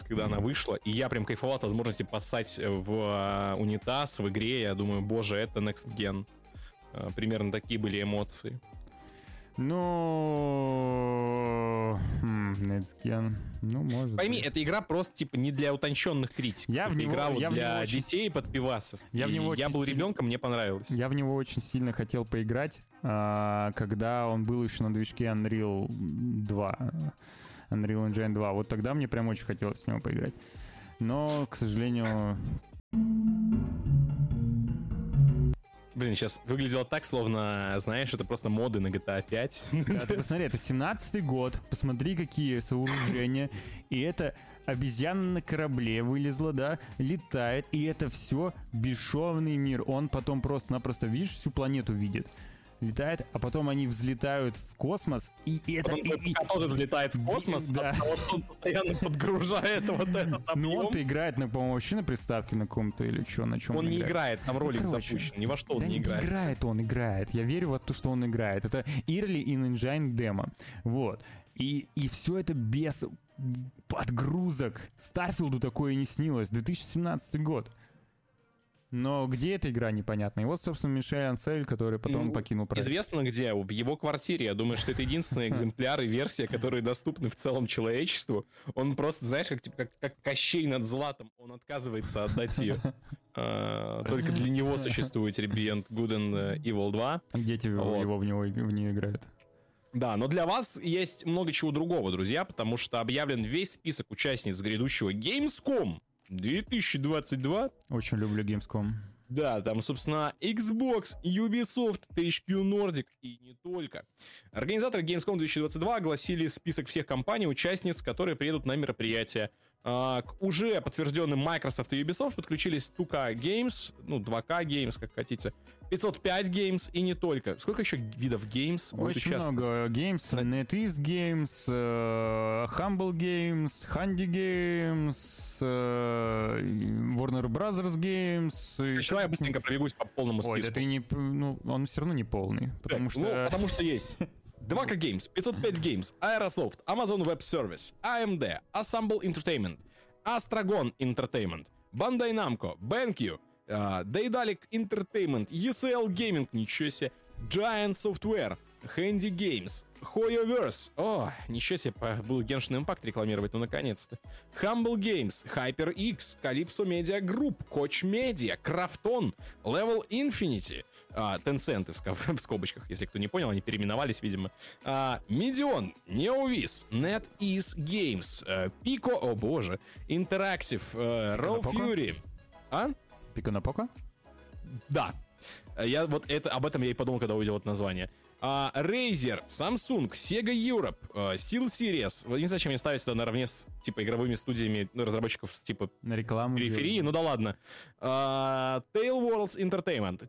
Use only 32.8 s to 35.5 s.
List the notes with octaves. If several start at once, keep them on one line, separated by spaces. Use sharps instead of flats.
A3
F3
G1
E2
C#3
D3
A#2
E3
A#3
C#3
B1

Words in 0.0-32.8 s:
когда она вышла, и я прям кайфовал от возможности поссать в э, унитаз в игре. Я думаю, боже, это Next Gen. Э, Примерно такие были эмоции. Ну, хм, Netscan. Ну, может Пойми, быть. эта игра просто типа не для утонченных критиков. Я в Это него- игра вот я в для него очень- детей и подпивасов. Я в него я был сильно- ребенком, мне понравилось. Я в него очень сильно хотел поиграть, а, когда он был еще на движке Unreal 2. Unreal Engine 2. Вот тогда мне прям очень хотелось в него поиграть. Но, к сожалению,